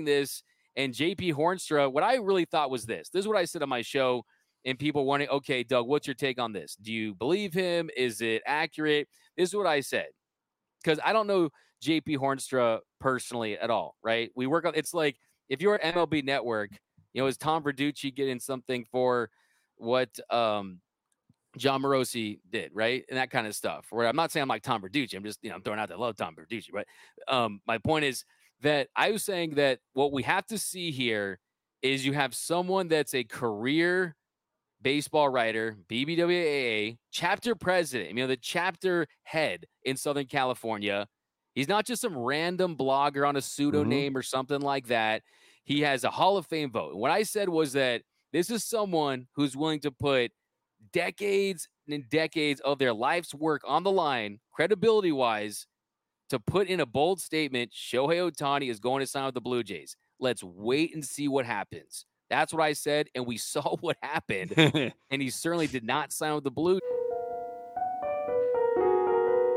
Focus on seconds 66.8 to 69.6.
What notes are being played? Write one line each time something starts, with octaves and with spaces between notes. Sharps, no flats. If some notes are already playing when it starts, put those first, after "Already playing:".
Already playing: B4
A#4
F5
F5
F#5
D5
B4
A#4
F#4
G#4
A#4
B4